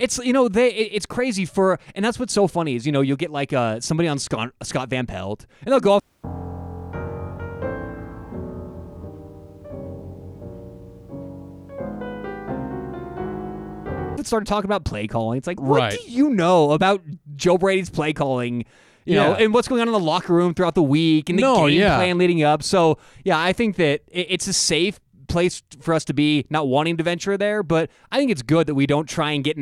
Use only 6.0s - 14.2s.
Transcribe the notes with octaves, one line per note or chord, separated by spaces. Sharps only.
F1 F2 D3
F#1 E2 B2 A#4
A#4
A#1 A2 E3 A3 C4 C5
F1 E2 B2 F#3 A3
G2 D#3 G3
D5
F#1 F2 C3 D#3 G3 C#5
A#1 A#2 F#3
F#2 C#3 E3 C#5
C#5
G#1 G#2 F3 G#3 B3 C5
B4
G4
C#2 C3 D#3 G3 C4 F4
F#4
F4
G#1 G#2 E3 F#4
F1 D#2 D3 G3 C4 G4
F#4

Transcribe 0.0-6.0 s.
It's you know they it- it's crazy for, and that's what's so funny is you know you'll get like uh somebody on Scott Scott Van Pelt, and they'll go off